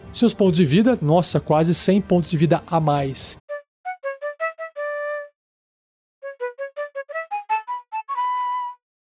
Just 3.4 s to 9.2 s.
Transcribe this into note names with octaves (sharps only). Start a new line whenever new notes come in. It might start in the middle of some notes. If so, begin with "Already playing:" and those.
D5
F#5
C#5
D5
E5
E5
D5
C#5
B4
C#5
D5
C#5
D5
E5
G#5
A5
B5
A5
C#6
B5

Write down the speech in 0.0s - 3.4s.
Seus pontos de vida, nossa, quase 100 pontos de vida a mais.